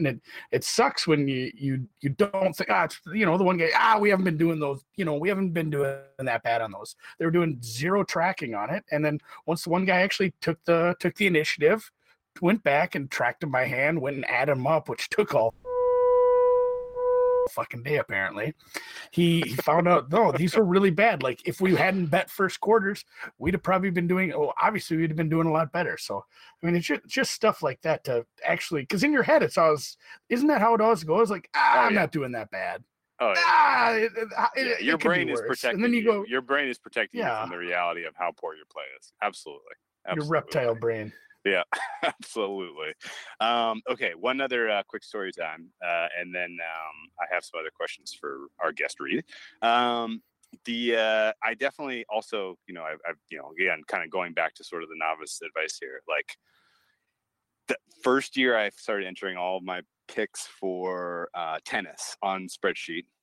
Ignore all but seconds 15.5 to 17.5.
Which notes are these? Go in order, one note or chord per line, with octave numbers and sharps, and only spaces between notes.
B4
B4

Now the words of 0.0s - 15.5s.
And it it sucks when you you you don't think ah you know the one guy ah we haven't been doing those you know we haven't been doing that bad on those. They were doing zero tracking on it. And then once the one guy actually took the took the initiative, went back and tracked him by hand, went and added him up, which took all